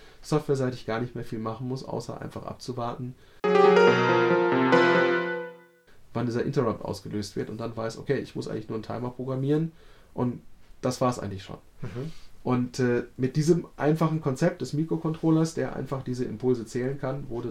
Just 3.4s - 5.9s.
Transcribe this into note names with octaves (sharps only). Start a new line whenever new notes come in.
F#3 G#4
G4
F#3 G#4
A#4
B2
F3
F3
C3
F3 B4
F3